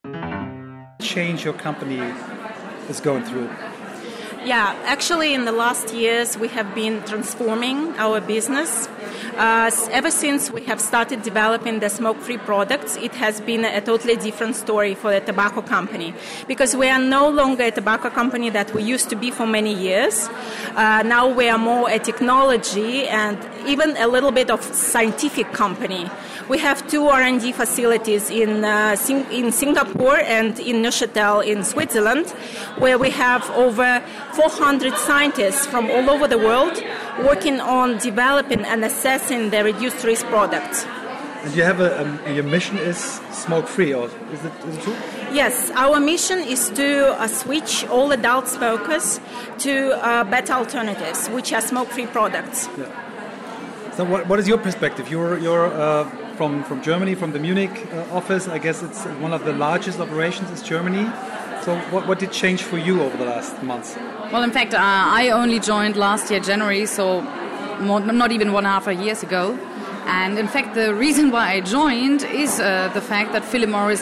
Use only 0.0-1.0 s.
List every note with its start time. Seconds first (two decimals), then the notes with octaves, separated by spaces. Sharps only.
0.04 C#3
0.13 E3
0.22 E2
0.31 G2
0.40 C3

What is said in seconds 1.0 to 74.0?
change your company is going through. Yeah, actually, in the last years, we have been transforming our business. Uh, ever since we have started developing the smoke free products, it has been a totally different story for the tobacco company because we are no longer a tobacco company that we used to be for many years. Uh, now we are more a technology and even a little bit of scientific company. We have two R&D facilities in, uh, Sing- in Singapore and in Neuchâtel in Switzerland, where we have over 400 scientists from all over the world working on developing and assessing the reduced risk products. And you have a, um, your mission is smoke free, or is it, is it true? Yes, our mission is to uh, switch all adult smokers to uh, better alternatives, which are smoke-free products. So what, what is your perspective? You're you're uh, from from Germany, from the Munich uh, office. I guess it's one of the largest operations is Germany. So what, what did change for you over the last months? Well, in fact, uh, I only joined last year, January, so more, not even one and a half years ago. And in fact, the reason why I joined is uh, the fact that Philip Morris